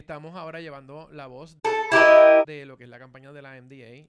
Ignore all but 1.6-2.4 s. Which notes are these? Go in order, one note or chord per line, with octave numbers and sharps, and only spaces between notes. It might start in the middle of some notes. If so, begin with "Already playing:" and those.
A4
E4 G4 A#4 D#5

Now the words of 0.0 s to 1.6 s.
estamos ahora llevando la voz